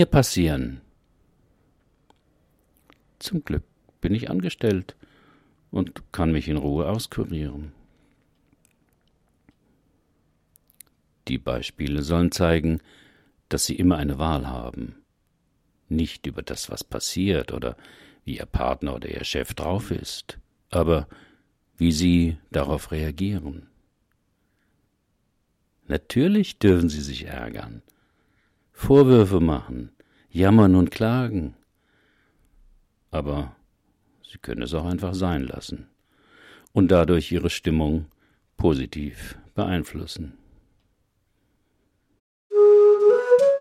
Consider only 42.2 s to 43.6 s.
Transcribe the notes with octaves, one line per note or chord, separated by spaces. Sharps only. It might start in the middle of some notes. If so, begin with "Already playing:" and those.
G#4
G#4
B4
C#5